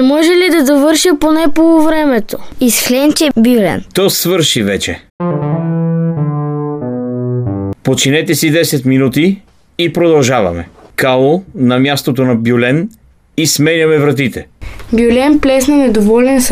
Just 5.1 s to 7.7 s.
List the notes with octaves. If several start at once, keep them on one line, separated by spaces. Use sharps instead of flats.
F3
D3
D3
E3
D3
B2
G2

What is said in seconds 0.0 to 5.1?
може ли да довърша поне по времето? Изхленче Бюлен. То свърши вече.